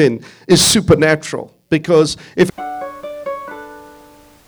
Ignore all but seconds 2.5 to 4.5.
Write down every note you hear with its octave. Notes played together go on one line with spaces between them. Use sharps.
D4 A4 F#5
C#5
D5
C#5
D4 A4 B4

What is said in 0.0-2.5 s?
in is supernatural because if